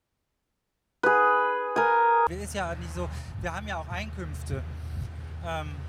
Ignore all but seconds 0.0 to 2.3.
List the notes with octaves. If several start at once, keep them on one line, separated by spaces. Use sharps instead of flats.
G#4 B4
A#4 G#5